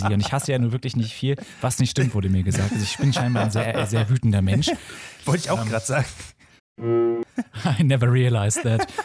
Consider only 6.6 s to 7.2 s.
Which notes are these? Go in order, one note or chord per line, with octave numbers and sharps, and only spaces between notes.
A#2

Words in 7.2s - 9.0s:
I never realized that